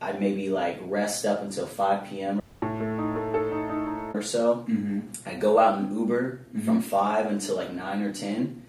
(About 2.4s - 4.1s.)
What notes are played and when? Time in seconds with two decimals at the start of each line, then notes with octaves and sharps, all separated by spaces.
2.62 A2
2.80 A3
2.98 D#4
3.15 A3
3.34 A4
3.52 D#4
3.69 D#4
3.87 D#4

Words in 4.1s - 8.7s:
or so. Mm-hmm. I'd go out and Uber Mhm. from five until like nine or ten.